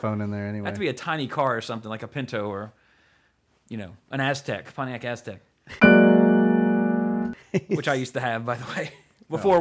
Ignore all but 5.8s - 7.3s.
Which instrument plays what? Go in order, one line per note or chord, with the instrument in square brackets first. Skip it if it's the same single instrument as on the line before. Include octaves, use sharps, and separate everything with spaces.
[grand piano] F#3 G#3 A#3 D5 F#6 D7